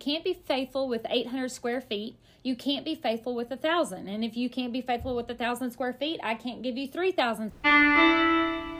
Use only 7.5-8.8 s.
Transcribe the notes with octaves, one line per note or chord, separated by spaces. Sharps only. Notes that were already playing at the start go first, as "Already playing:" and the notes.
D4
E4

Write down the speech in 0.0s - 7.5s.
can't be faithful with 800 square feet you can't be faithful with a thousand and if you can't be faithful with a thousand square feet i can't give you 3000